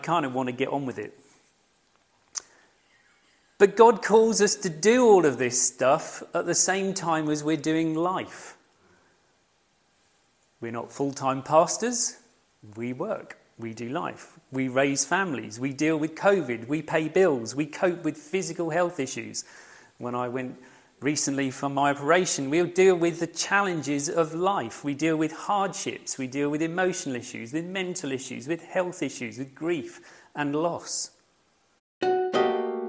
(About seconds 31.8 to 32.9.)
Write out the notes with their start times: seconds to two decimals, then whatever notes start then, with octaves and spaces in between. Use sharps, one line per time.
32.02 F#4
32.33 A3 A#3 F#4 G4 D#5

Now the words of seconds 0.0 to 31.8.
kind of want to get on with it. But God calls us to do all of this stuff at the same time as we're doing life. We're not full time pastors, we work, we do life, we raise families, we deal with COVID, we pay bills, we cope with physical health issues. When I went recently from my operation, we'll deal with the challenges of life. We deal with hardships. We deal with emotional issues, with mental issues, with health issues, with grief and loss.